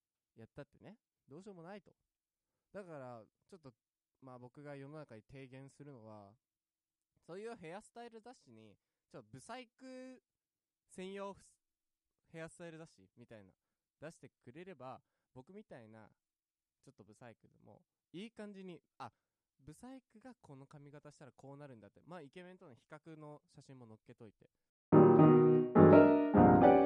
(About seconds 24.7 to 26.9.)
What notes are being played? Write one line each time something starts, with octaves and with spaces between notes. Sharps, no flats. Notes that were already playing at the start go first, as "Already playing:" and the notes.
A#2 D#3 F#3 G3
B2 D#3
G2 E3 F#3 G#3 A3
D4 A#4 D#5 E5
C2 G2 A#2 F3 G#3
C#4 G4 B4 D5 F#5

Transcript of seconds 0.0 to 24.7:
やったってね。どうしようもないと。だからちょっとまあ僕が世の中に提言するのはそういうヘアスタイル雑誌にちょっとブサイク専用ヘアスタイル雑誌みたいな出してくれれば僕みたいなちょっとブサイクでもいい感じにあブサイクがこの髪型したらこうなるんだって。まあイケメンとの比較の写真も載っけといて